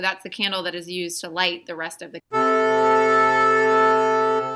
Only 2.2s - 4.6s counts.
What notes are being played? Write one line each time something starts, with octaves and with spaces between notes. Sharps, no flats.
C3 A4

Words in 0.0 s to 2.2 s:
that's the candle that is used to light the rest of the